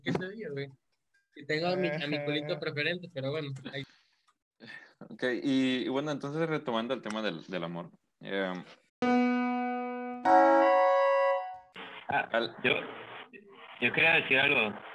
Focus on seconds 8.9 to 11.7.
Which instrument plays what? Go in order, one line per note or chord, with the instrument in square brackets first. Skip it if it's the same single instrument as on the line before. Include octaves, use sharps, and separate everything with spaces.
[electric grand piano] B3
[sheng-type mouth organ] C#4 E4 [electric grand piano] F#5 A#5
[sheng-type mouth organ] C#5 B5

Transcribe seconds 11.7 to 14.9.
Ah, al- yo, yo quería decir algo